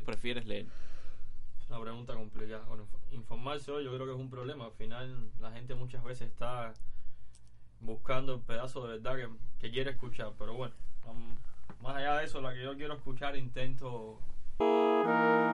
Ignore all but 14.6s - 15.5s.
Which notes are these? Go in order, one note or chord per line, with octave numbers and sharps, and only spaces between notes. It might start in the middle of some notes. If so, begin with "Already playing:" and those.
Already playing: A#3 E4 G#4
E3 A#3 D#4 A#4